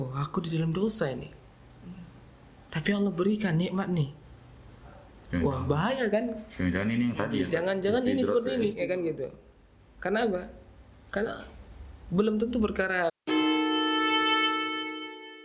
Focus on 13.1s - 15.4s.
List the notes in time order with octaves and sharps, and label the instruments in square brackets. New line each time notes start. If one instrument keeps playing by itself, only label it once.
[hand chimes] D#4 F#4 A#4 [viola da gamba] A4